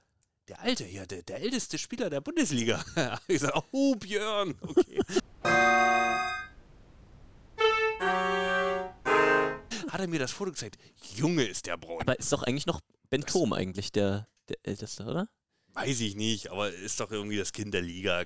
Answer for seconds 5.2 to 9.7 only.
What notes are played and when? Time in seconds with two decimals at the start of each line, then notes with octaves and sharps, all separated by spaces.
5.45 A#2 F#4 F5 D#6 G6 G#6 C7
7.58 A4
8.00 F#3 G4
9.06 C3 D#3 A3 C4 D#4 G#4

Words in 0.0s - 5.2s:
der Alte hier, der, der älteste Spieler der Bundesliga. ich gesagt, oh Björn, okay.